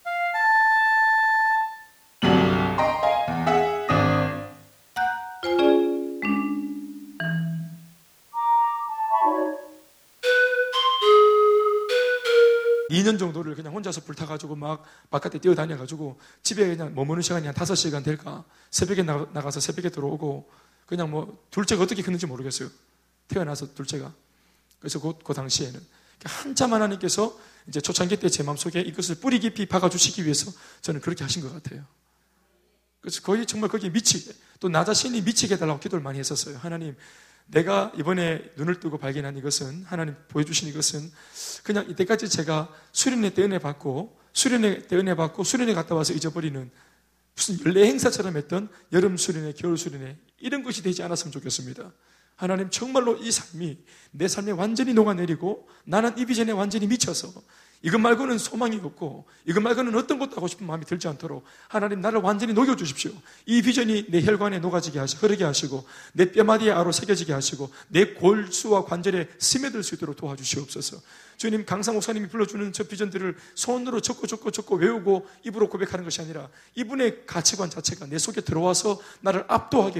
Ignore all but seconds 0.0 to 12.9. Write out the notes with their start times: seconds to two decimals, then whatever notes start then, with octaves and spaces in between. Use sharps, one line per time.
0.06 F5
0.34 A5
2.22 G1 C2 F#3 G3 F#7
2.78 D#5 G5 A#5 C6
3.03 D#5 F5 G#5
3.28 E2
3.46 G#4 E5 F#5
3.88 G#1 D4 D#6 A#6
4.96 F#5 A#5 F#6 G6
5.43 F4 C5 G#5 F6
5.59 C#4 F4 G#4 D5
6.22 G#3 C#4 D4
7.20 E3
8.34 A#5 D6
8.89 A5
9.10 E5 A5 B5 C#6
9.25 D#4 F#4 C#5 D5
10.23 B4
10.73 C6
11.01 G#4
11.89 B4
12.25 A#4